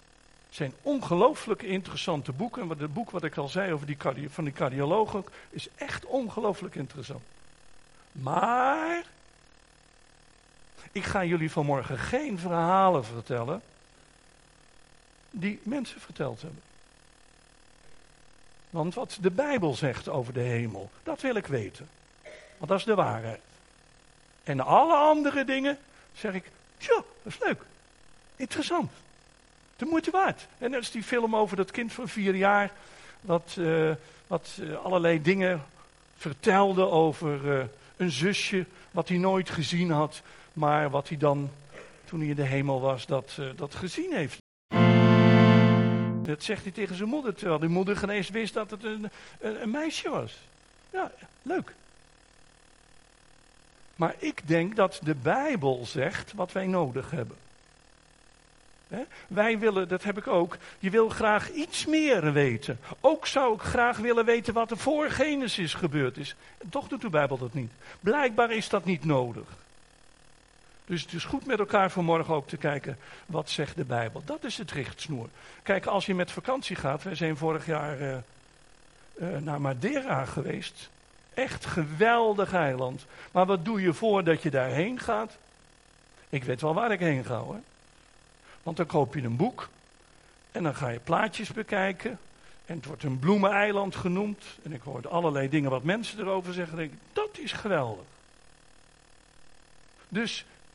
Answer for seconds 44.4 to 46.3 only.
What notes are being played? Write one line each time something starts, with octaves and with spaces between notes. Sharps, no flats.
A#2 F3 A3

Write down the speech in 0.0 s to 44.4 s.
Zijn ongelooflijk interessante boeken. En het boek wat ik al zei over die van die cardioloog is echt ongelooflijk interessant. Maar, ik ga jullie vanmorgen geen verhalen vertellen die mensen verteld hebben. Want wat de Bijbel zegt over de hemel, dat wil ik weten. Want dat is de waarheid. En alle andere dingen zeg ik, ja, dat is leuk. Interessant de moeite waard. En dat is die film over dat kind van vier jaar, wat, uh, wat uh, allerlei dingen vertelde over uh, een zusje, wat hij nooit gezien had, maar wat hij dan, toen hij in de hemel was, dat, dat gezien heeft.